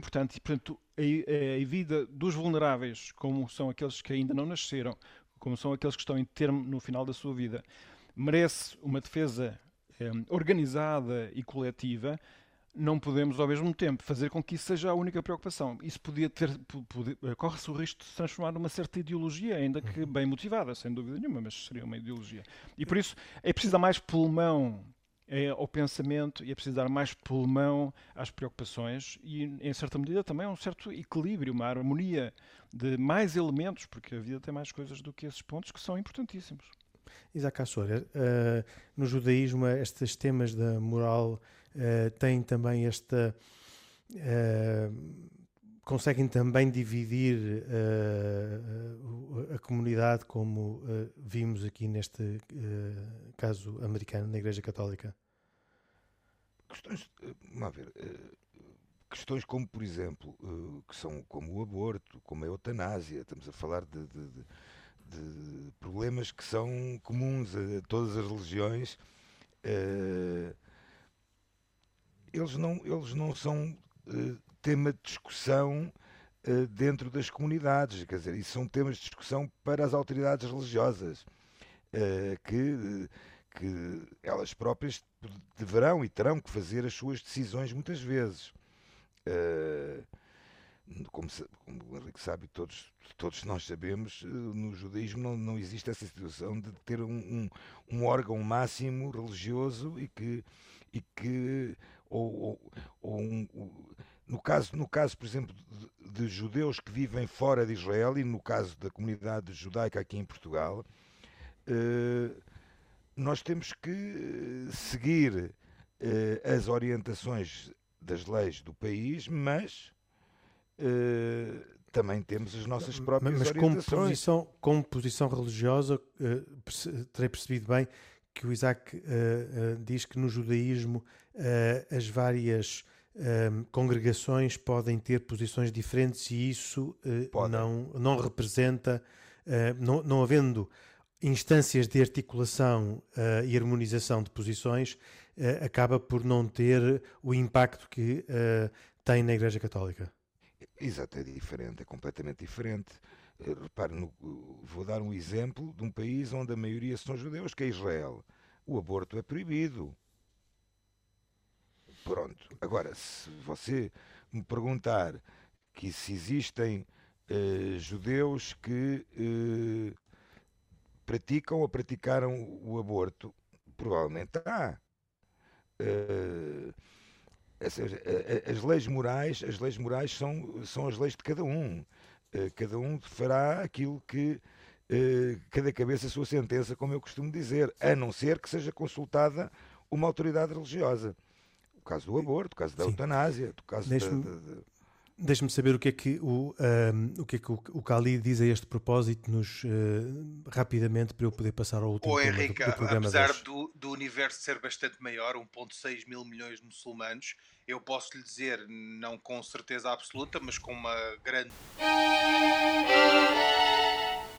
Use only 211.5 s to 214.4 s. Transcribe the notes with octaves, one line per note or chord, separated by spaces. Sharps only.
D#4 D#5 G5 G#5
D4 G4 C5 E6 F6
A4 E5 F#5 A#5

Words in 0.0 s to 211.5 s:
importante e, portanto, a, a, vida dos vulneráveis, como são aqueles que ainda não nasceram, como são aqueles que estão em termo no final da sua vida, merece uma defesa um, organizada e coletiva não podemos ao mesmo tempo fazer com que isso seja a única preocupação. Isso podia ter, eh, corre-se o risco de se transformar numa certa ideologia, ainda que uhum. bem motivada, sem dúvida nenhuma, mas seria uma ideologia. E por isso é preciso dar mais pulmão é, ao pensamento e é preciso dar mais pulmão às preocupações e, em certa medida, também um certo equilíbrio, uma harmonia de mais elementos, porque a vida tem mais coisas do que esses pontos que são importantíssimos. Isaac Assor, uh, no judaísmo estes temas da moral uh, têm também esta... Uh, conseguem também dividir uh, a comunidade, como uh, vimos aqui neste uh, caso americano, na Igreja Católica? Questões, vamos ver, questões como, por exemplo, que são como o aborto, como a eutanásia, estamos a falar de, de, de de problemas que são comuns a todas as religiões, uh, eles, não, eles não são uh, tema de discussão uh, dentro das comunidades, quer dizer, isso são temas de discussão para as autoridades religiosas, que, que elas próprias deverão e terão que fazer as suas decisões muitas vezes. Uh, como, como o Henrique sabe, todos, todos nós sabemos, eh, no judaísmo não, não existe essa situação de ter um, um, um órgão máximo religioso e que, e que ou, ou, ou um, no, caso, no caso, por exemplo, de, de, judeus que vivem fora de Israel e no caso da comunidade judaica aqui em Portugal, eh, nós temos que eh, seguir as orientações das leis do país, mas também temos as nossas próprias mas, mas como posição, como posição religiosa, uh, terei percebido bem que o Isaac uh, diz que no judaísmo as várias congregações podem ter posições diferentes e isso não, não representa, não, não havendo instâncias de articulação uh, e harmonização de posições uh, acaba por não ter o impacto que uh, tem na Igreja Católica. Exato, é diferente, é completamente diferente. Repare, no, vou dar um exemplo de um país onde a maioria são judeus, que é Israel. O aborto é proibido. Pronto. Agora, se você me perguntar que se existem judeus que praticam ou praticaram o aborto? Provavelmente há. Uh, seja, as leis morais, as leis morais são, são as leis de cada um. Uh, cada um fará aquilo que uh, cada cabeça a sua sentença, como eu costumo dizer, a não ser que seja consultada uma autoridade religiosa. O caso do aborto, o caso da Sim. eutanásia, o caso da, da, Deixe-me saber o que é que o, um, o, que é que o, o Cali diz a este propósito, nos, uh, rapidamente, para eu poder passar ao último oh, tema Henrique, do, do programa apesar do, do, universo ser bastante maior, 1.6 mil milhões de muçulmanos, eu posso lhe dizer, não com certeza absoluta, mas com uma grande